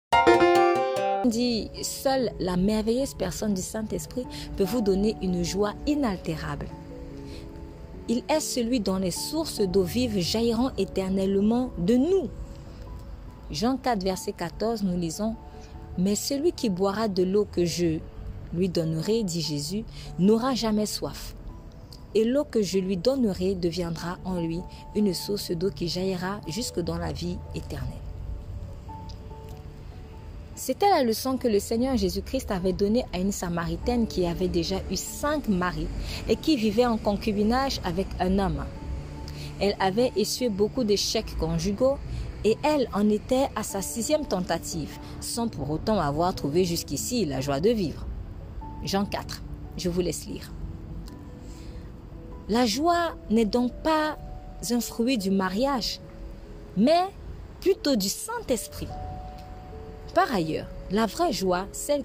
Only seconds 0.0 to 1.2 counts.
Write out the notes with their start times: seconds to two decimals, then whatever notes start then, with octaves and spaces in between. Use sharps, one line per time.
0.12 C4 F5 A#5
0.27 F4 A#4
0.34 C4
0.40 F4
0.55 G4
0.75 C4
0.96 G3